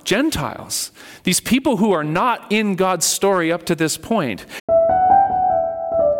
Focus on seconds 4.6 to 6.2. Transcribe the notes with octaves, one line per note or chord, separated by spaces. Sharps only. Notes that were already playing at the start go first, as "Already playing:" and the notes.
E5
F#5
G5
F#5
E5
E5
D5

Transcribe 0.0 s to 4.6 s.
Gentiles, these people who are not in God's story up to this point,